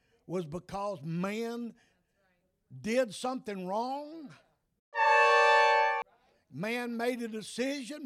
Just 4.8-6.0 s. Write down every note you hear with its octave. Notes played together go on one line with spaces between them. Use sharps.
A#4 C#5 D5 G5 A5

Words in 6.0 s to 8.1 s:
Man made a decision.